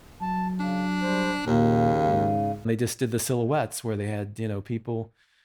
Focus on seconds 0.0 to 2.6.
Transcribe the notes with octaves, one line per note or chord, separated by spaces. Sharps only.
F#3 A5
C#3 D4
G3 C5
D#2 A#2 C#3
G#2